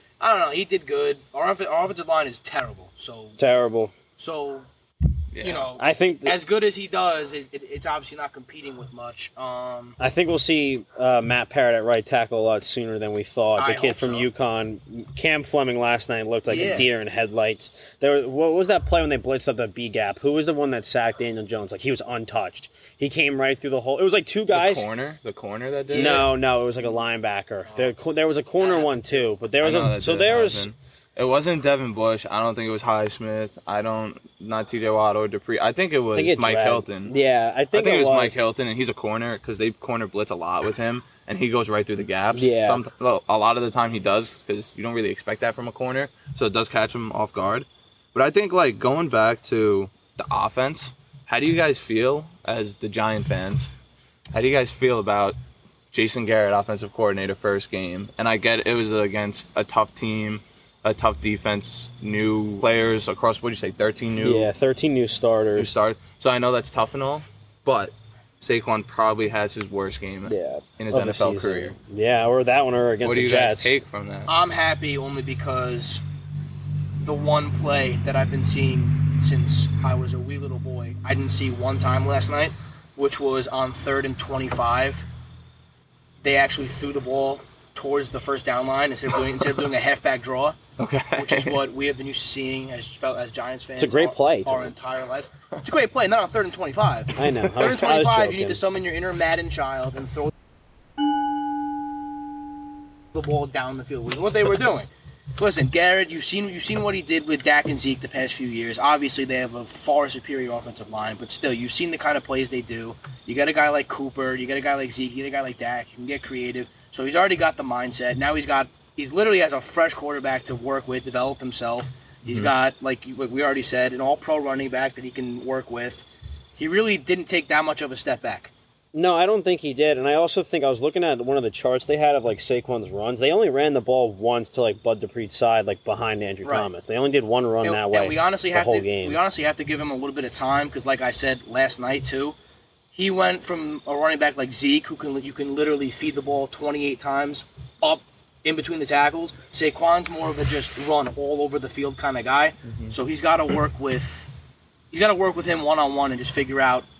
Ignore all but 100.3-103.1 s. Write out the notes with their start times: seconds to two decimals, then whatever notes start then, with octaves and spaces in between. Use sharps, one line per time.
100.98 D4 G#5 F#6 F#7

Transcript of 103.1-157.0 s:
the ball down the field, which is what they were doing. Listen, Garrett, you've seen you've seen what he did with Dak and Zeke the past few years. Obviously, they have a far superior offensive line, but still, you've seen the kind of plays they do. You got a guy like Cooper, you got a guy like Zeke, you got a guy like Dak. You can get creative. So he's already got the mindset. Now he's got he's literally has a fresh quarterback to work with, develop himself. He's hmm. got like we already said, an All-Pro running back that he can work with. He really didn't take that much of a step back. No, I don't think he did. And I also think I was looking at one of the charts they had of like Saquon's runs. They only ran the ball once to like Bud Dupree's side, like behind Andrew Right. Thomas. They only did one run and, that way. and we honestly the have whole to game. we honestly have to give him a little bit of time because, like I said last night too, he went from a running back like Zeke, who can you can literally feed the ball 28 times up in between the tackles. Saquon's more of a just run all over the field kind of guy, Mm-hmm. so he's got to work with he's got to work with him one on one and just figure out